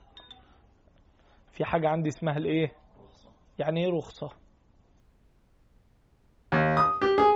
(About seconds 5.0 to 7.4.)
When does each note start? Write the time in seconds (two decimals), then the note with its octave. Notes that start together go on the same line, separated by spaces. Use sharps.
6.52 D#2
6.77 D#6
7.02 G4
7.18 G#4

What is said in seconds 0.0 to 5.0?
في حاجة عندي اسمها الإيه؟ يعني إيه رخصة؟